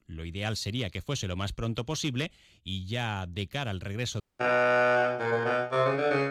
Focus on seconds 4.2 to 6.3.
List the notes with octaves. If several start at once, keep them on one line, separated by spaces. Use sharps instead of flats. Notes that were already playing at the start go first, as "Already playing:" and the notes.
B2
A#2
A#2
B2
C3
C#3
D3
C#3